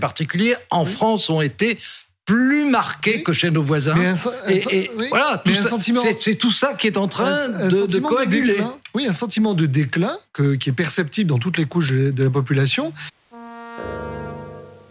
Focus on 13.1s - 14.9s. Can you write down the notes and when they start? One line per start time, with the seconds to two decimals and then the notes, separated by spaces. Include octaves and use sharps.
13.33 A#3
13.78 A1 D2 G2 G#3